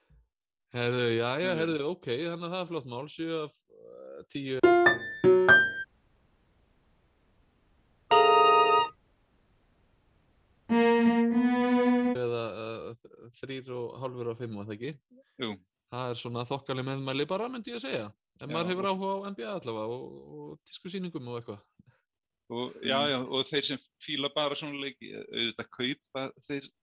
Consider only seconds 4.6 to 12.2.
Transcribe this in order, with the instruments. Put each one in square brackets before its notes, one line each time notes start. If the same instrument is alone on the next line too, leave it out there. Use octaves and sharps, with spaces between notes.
[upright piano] F4
A6
F#3
G6
[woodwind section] C2 D#3 D#6 [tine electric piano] G#4 A4 F5 [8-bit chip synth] A#5
[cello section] A#3
B3